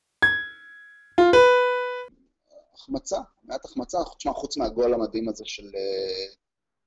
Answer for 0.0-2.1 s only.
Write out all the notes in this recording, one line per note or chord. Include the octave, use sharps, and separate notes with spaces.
G#6
F4
B4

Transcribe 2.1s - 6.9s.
החמצה, מעט החמצה. תשמע, חוץ מהגול המדהים הזה של